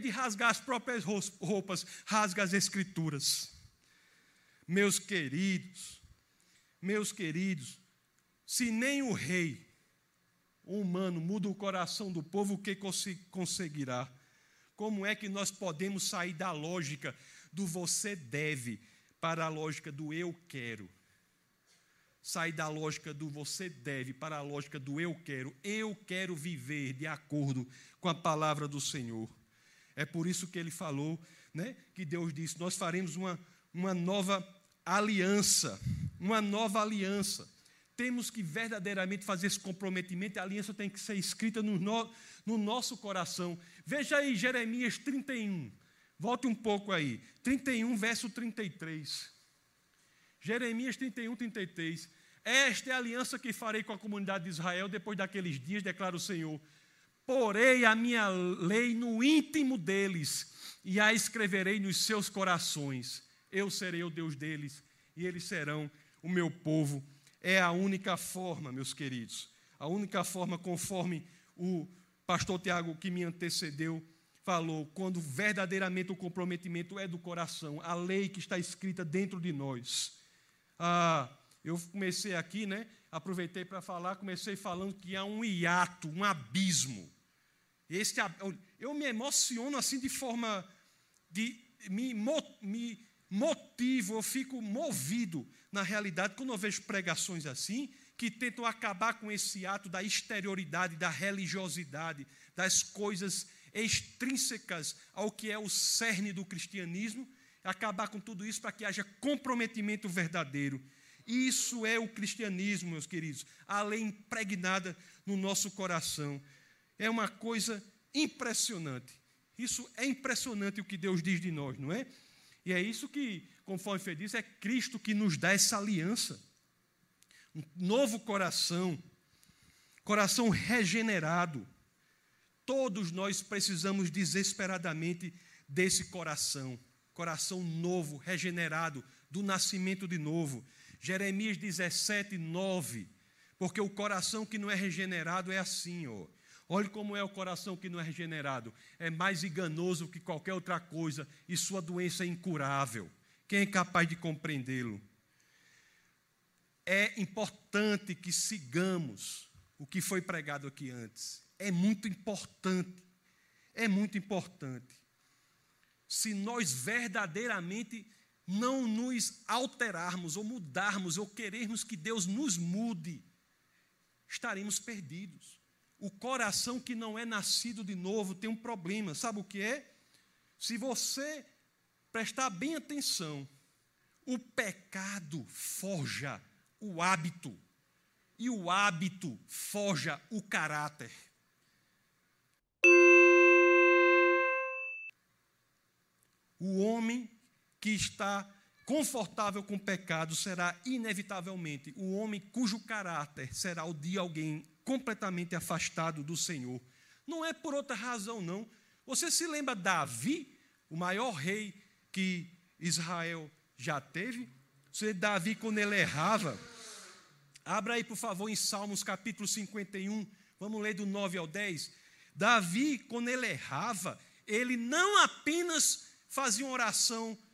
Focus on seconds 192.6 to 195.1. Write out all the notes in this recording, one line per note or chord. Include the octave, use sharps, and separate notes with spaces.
F4 C5 E7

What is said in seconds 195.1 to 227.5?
O homem que está confortável com o pecado será inevitavelmente o homem cujo caráter será o de alguém completamente afastado do Senhor. Não é por outra razão, não. Você se lembra Davi, o maior rei que Israel já teve? Você Davi, quando ele errava, abra aí, por favor, em Salmos capítulo 51, vamos ler do 9 ao 10. Davi, quando ele errava, ele não apenas fazia uma oração